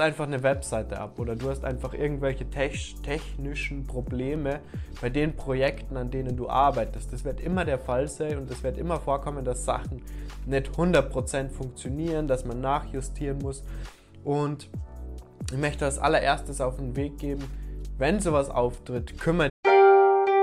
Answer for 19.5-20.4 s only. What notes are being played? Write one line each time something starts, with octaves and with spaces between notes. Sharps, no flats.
G4 A#4 D5 F5
G4